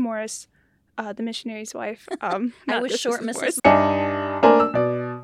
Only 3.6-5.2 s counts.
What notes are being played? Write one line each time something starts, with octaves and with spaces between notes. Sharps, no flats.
G2 D4 D#4 E5 G#5 C#7
A3 A#3 D4 A#4 C5 G#5
E6
B2 D5